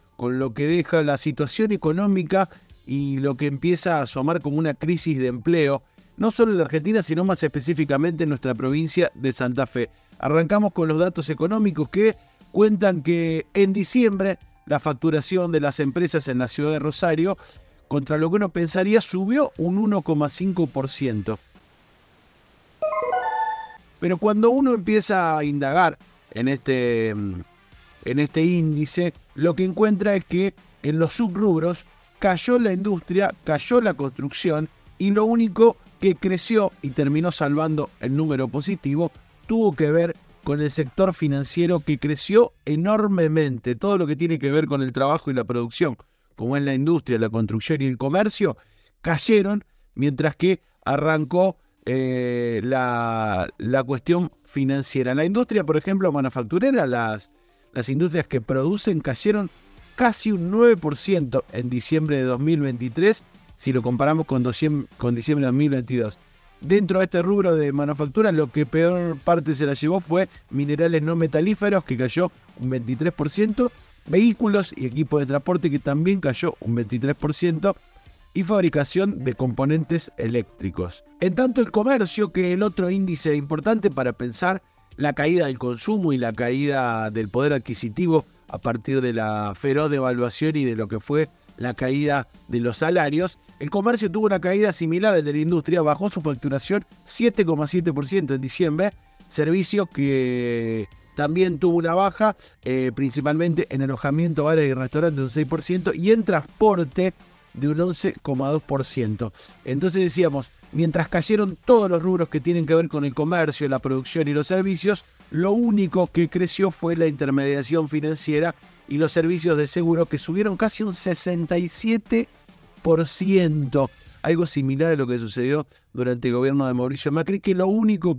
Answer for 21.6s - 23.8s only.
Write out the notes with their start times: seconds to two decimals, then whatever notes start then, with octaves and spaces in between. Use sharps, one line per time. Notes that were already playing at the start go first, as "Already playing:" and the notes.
22.82 D#5
22.92 C6
23.02 B4
23.12 F#5
23.22 A5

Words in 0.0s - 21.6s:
con lo que deja la situación económica y lo que empieza a asomar como una crisis de empleo no solo en la Argentina, sino más específicamente en nuestra provincia de Santa Fe. Arrancamos con los datos económicos que cuentan que en diciembre la facturación de las empresas en la ciudad de Rosario, contra lo que uno pensaría, subió un 1,5%.